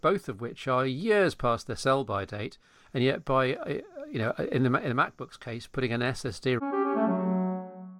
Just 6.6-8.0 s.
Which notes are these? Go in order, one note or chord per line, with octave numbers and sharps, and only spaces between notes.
C#4
G4
C#4
A3
F#3